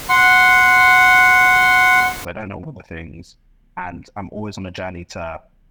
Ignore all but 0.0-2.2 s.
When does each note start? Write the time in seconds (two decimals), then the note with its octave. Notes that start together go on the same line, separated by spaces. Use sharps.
0.09 F#5 C6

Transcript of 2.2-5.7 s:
I don't know all the things, and I'm always on a journey to